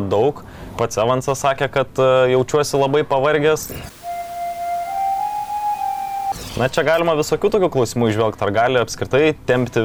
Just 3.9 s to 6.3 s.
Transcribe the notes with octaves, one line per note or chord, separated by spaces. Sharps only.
F5
F5
F5
G5
G#5
G#5
G5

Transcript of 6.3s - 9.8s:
Na, čia galima visokių tokių klausimų išvelgti, ar gali apskritai tempti